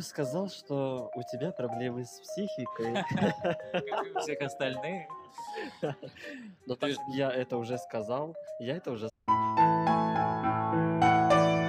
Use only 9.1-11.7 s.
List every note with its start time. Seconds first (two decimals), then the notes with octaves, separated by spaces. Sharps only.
9.28 A2 B5
9.57 E3 A5
9.86 A3 G#5
10.15 A2 G#5
10.43 A2
10.72 E3
11.01 A2 F#5
11.30 E3 D5